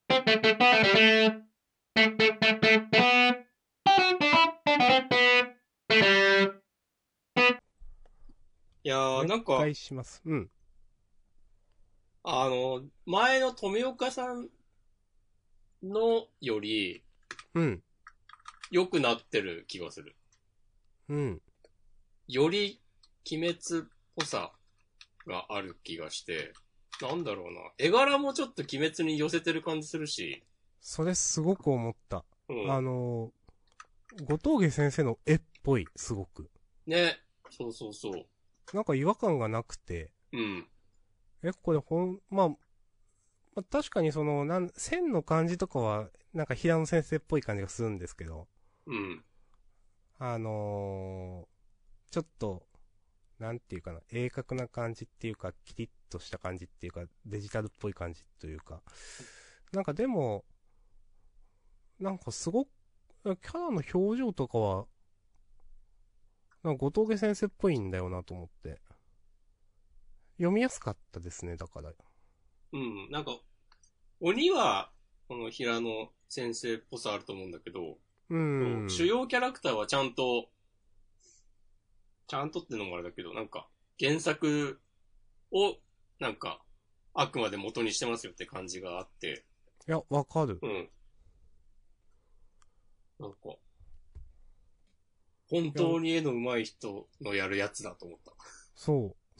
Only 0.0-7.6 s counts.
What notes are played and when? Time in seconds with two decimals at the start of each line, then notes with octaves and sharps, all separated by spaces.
0.11 C4
0.28 A3
0.44 A3
0.61 B3
0.72 A3
0.84 G3
0.95 A3
1.97 A3
2.20 A3
2.42 A3
2.64 A3
2.93 A3
2.98 B3
3.87 G4
3.99 F#4
4.21 D4
4.33 E4
4.67 D4
4.80 B3
4.89 C4
5.12 B3
5.91 A3
6.02 G3
7.37 B3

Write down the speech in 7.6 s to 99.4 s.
いやー、なんかお、願いします。うん。あの、前の富岡さんのよりうん。良くなってる気がする。うん。より鬼滅っぽさがある気がして、なんだろうな。絵柄もちょっと鬼滅に寄せてる感じするし、それすごく思った。うん。あのー、後藤家先生の絵っぽい、すごく。ね。そうそうそう。なんか違和感がなくて、うん。え、これほん、まあ、まあ、確かにその、なん、線の感じとかは、なんか平野先生っぽい感じがするんですけど、うん。あのー、ちょっと、なんていうかな、鋭角な感じっていうか、キリッとした感じっていうか、デジタルっぽい感じというか、なんかでも、なんかすごく、キャラの表情とかは、なんか後藤家先生っぽいんだよなと思って。読みやすかったですね、だから。うん。なんか、鬼は、この平野先生っぽさあると思うんだけど、うん。主要キャラクターはちゃんと、ちゃんとってのもあれだけど、なんか、原作を、なんか、あくまで元にしてますよって感じがあって、いや、わかる。うん。なんか、本当に絵の上手い人のやるやつだと思った。そう。